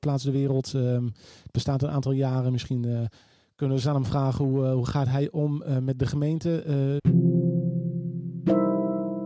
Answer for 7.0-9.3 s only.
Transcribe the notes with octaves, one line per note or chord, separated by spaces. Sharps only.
C3 E3 F3
G3 D#4 E4 A#4 C5 E5